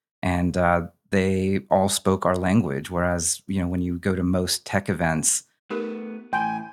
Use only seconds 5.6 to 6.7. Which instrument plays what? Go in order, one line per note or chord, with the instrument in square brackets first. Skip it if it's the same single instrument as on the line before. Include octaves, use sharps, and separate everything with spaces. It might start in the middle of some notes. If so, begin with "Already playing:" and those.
[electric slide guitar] A3 B3 [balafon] D#4 G4 A#4
[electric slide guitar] A2 E3 [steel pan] G5 [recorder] G#5 [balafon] C6